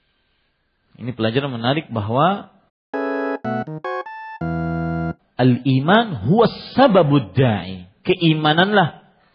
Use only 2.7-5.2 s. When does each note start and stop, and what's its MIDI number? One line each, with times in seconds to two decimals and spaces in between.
2.94 3.35 61
2.94 3.35 68
2.94 3.35 69
2.94 3.35 71
2.94 3.35 76
2.94 3.35 80
3.45 3.62 47
3.45 3.62 57
3.45 3.62 76
3.45 3.62 78
3.67 3.78 51
3.84 4.01 66
3.84 4.01 72
3.84 4.01 80
3.84 4.01 85
4.06 4.36 81
4.41 5.11 40
4.41 5.11 52
4.41 5.11 77